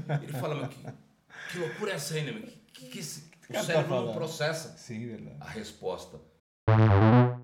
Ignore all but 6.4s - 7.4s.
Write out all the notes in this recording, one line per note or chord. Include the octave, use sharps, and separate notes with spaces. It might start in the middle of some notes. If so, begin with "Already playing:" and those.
A2
A2
G2
A2
B2